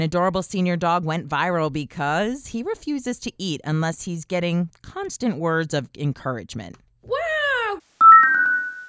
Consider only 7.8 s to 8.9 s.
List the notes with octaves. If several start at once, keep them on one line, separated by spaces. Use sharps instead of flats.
E6
A#6
G6
F#6
F#6